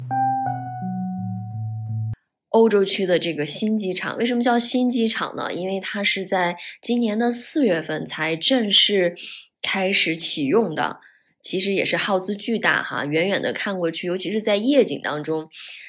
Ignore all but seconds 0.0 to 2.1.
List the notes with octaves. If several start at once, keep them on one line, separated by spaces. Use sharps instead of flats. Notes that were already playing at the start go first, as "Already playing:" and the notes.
Already playing: B2
C4 G5
B2 F#5
F#3
A2
A2
A2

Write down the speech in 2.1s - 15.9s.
欧洲区的这个新机场。为什么叫新机场呢？因为它是在今年的四月份才正式开始启用的。其实也是耗资巨大哈，远远的看过去，尤其是在夜景当中，